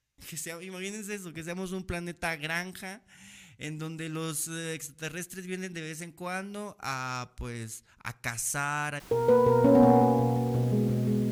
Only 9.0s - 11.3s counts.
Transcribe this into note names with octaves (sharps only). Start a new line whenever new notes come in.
B2 A#4
A#3 B4
B2 A#4
A#3 C#4
B3
B2 A#3
A#3
B2
A#3
B2
G#3
B2
G#3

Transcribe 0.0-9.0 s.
Imagínense eso, que seamos un planeta granja en donde los eh, extraterrestres vienen de vez en cuando a pues a cazar, a